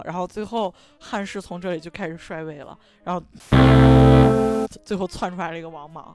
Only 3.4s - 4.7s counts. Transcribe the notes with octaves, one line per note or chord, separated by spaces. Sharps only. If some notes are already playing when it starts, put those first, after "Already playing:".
C2 A3 C4